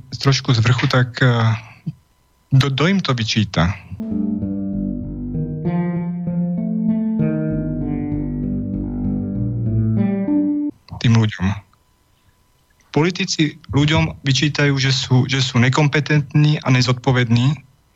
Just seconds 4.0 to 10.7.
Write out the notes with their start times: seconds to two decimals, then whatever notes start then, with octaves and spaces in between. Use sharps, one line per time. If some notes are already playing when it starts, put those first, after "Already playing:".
Already playing: A3
4.11 G2
4.42 G2
4.73 G1
5.03 G1
5.34 D#3
5.65 F3
5.96 F3
6.27 F3
6.58 A3
6.88 A3
7.19 D#3
7.50 G1
7.81 D3
8.12 G1
8.43 G2
8.73 G1
9.04 G2
9.35 A#1
9.66 A2
9.97 G3
10.28 D4